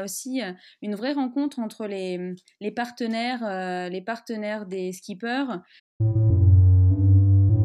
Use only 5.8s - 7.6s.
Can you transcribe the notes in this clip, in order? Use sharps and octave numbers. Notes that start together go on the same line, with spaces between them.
A2
A2
F#2
G2
A2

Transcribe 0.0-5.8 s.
aussi euh, une vraie rencontre entre les, les partenaires, euh, les partenaires des skippers.